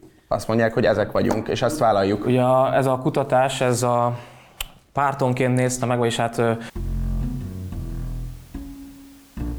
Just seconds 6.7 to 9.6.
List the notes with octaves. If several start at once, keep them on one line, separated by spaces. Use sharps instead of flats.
F1 F4
C#3 B3
F#2
E1
C#4
A#1 D3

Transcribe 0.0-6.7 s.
azt mondják, hogy ezek vagyunk, és ezt vállaljuk. Ugye ez a kutatás, ez a pártonként nézte meg, vagyis hát